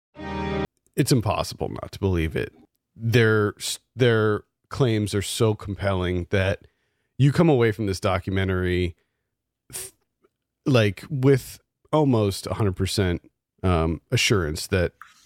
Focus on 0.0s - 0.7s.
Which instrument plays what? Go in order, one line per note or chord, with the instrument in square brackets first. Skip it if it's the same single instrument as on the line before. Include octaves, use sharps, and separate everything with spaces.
[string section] D#2 C#3 G3 D#4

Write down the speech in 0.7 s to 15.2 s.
it's impossible not to believe it. Their their claims are so compelling that you come away from this documentary like with almost 100% um, assurance that